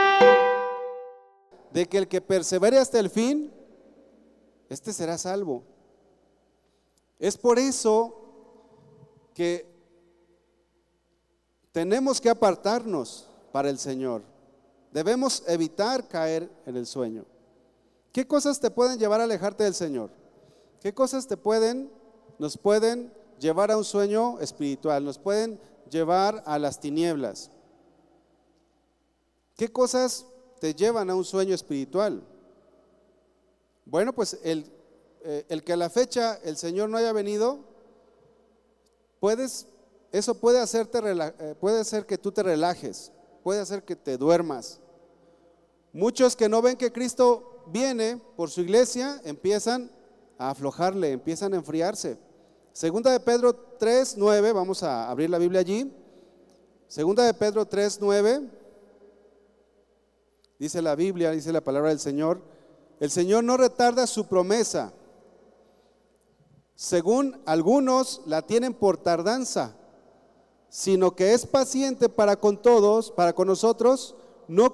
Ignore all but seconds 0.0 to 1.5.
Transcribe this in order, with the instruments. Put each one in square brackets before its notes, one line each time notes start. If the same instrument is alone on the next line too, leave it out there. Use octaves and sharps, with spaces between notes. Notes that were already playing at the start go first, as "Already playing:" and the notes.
Already playing: [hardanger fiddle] G4
[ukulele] B4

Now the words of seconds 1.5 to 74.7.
de que el que persevere hasta el fin, este será salvo. Es por eso que tenemos que apartarnos para el Señor. Debemos evitar caer en el sueño. ¿Qué cosas te pueden llevar a alejarte del Señor? ¿Qué cosas te pueden, nos pueden llevar a un sueño espiritual? Nos pueden llevar a las tinieblas. ¿Qué cosas te llevan a un sueño espiritual? Bueno, pues el, eh, el que a la fecha el Señor no haya venido, puedes eso puede, hacerte, eh, puede hacer que tú te relajes, puede hacer que te duermas. Muchos que no ven que Cristo viene por su iglesia empiezan a aflojarle, empiezan a enfriarse. Segunda de Pedro 3, 9, vamos a abrir la Biblia allí. Segunda de Pedro 3, 9, dice la Biblia, dice la palabra del Señor, el Señor no retarda su promesa, según algunos la tienen por tardanza sino que es paciente para con todos, para con nosotros, no